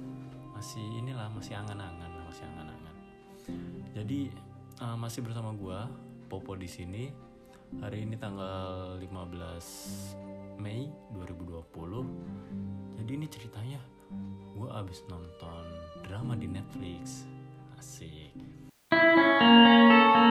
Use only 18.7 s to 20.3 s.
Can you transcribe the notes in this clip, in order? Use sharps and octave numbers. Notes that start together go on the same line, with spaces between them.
E4
C#4
A#3
C#4
A4
A#3